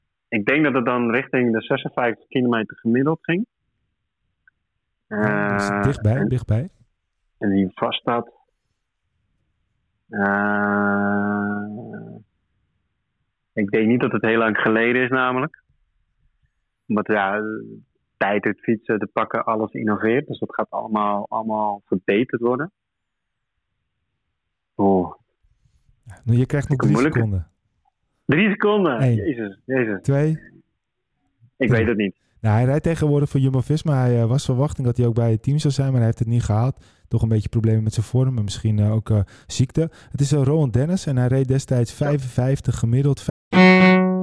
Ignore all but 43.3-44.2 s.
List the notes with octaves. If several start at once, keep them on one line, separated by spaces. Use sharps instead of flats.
F#3